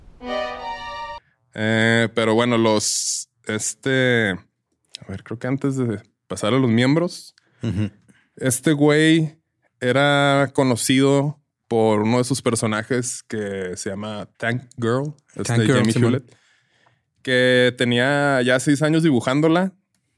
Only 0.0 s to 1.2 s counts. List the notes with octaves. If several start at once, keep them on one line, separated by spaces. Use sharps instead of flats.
B3 G4 D5 D#5
D5 A#5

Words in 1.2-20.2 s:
Eh, pero bueno, los este a ver, creo que antes de pasar a los miembros, este güey era conocido por uno de sus personajes que se llama Tank Girl, este Tank Girl, Jamie. Hewlett, que tenía ya seis años dibujándola.